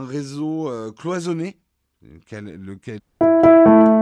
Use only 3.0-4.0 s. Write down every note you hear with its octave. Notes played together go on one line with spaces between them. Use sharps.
E4
E4
A3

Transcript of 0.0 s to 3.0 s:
réseau euh, cloisonné, lequel